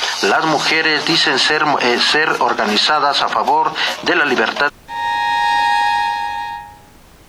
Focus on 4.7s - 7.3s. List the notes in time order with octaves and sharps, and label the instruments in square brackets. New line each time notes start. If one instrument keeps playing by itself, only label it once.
[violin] G#5 A#5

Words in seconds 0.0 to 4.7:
Las mujeres dicen ser, eh, ser organizadas a favor de la libertad